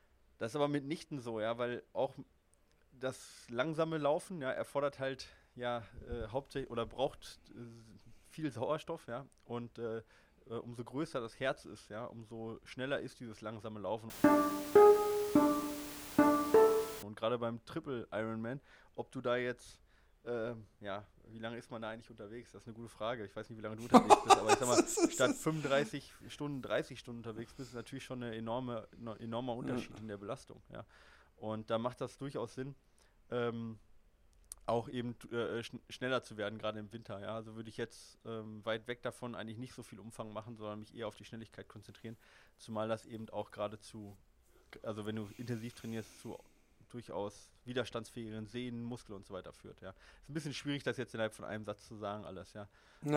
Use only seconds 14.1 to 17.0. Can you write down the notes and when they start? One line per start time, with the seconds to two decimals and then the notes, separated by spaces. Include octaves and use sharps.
14.24 D4
14.75 G#4
15.35 D4
16.19 D4
16.54 A4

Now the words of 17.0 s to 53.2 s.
Und gerade beim Triple Ironman, ob du da jetzt, äh, ja, wie lange ist man da eigentlich unterwegs? Das ist eine gute Frage. Ich weiß nicht, wie lange du unterwegs bist, aber ich sag mal, statt 35 Stunden, 30 Stunden unterwegs bist, ist natürlich schon ein enorme, enormer Unterschied in der Belastung, ja. Und da macht das durchaus Sinn, ähm, auch eben äh, schn schneller zu werden, gerade im Winter. Ja? Also würde ich jetzt ähm, weit weg davon eigentlich nicht so viel Umfang machen, sondern mich eher auf die Schnelligkeit konzentrieren. Zumal das eben auch gerade zu, also wenn du intensiv trainierst, zu durchaus widerstandsfähigeren Sehnen, Muskeln und so weiter führt. Ja. Ist ein bisschen schwierig, das jetzt innerhalb von einem Satz zu sagen, alles, ja. ja.